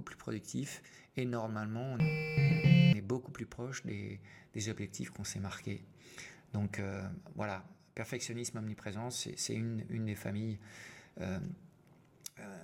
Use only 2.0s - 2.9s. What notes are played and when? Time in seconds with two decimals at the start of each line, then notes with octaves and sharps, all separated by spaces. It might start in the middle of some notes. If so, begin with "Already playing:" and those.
Already playing: D#3
2.37 C#3
2.52 D#3
2.64 C#3 F3